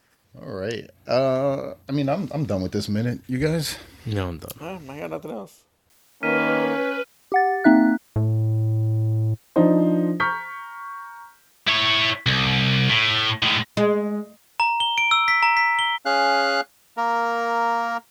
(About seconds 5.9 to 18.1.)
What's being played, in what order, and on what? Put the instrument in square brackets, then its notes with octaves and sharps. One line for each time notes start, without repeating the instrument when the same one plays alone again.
[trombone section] D#3 A#3 [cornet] C#4 [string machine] B4 [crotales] F6 B6 D#7
[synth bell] G4 F#5 A6
A#3 C4 D#4 E5 F#6
[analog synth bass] A2
[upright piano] F3 D4 D#4 C5
A#5 C#6 F6 G6 B6
[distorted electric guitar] E4 C#5
C2
A2
A2 G#3
[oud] G#3
[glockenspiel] A#5
G7
D7
E6
B6
A#5
B6
G7
[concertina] C#4 G#4 F5 F#6
A#3 A#4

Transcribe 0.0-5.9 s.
All right. Uh, I mean, I'm I'm done with this minute. You guys? No, I'm done. Oh, I got nothing else.